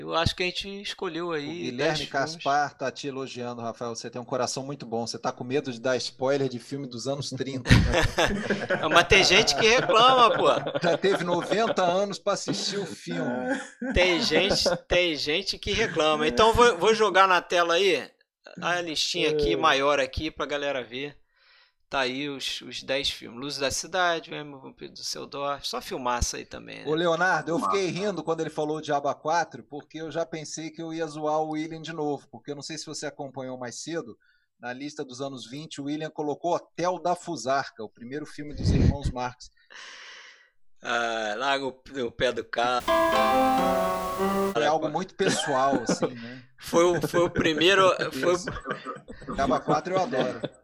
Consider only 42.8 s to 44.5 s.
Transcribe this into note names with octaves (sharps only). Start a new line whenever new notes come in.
E4 C6 D6
A3 G4 C5
C4
F#3 E5
G3